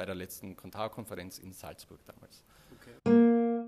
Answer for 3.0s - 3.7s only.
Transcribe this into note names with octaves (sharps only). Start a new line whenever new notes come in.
A#3